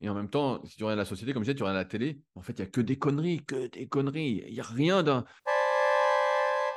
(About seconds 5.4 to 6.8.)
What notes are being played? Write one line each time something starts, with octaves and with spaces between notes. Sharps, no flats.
C5 D5 G#5 A5 B5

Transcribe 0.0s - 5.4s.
Et en même temps, si tu regardes la société, comme je disais, tu regardes la télé, en fait, il n'y a que des conneries, que des conneries. Il n'y a rien d'un.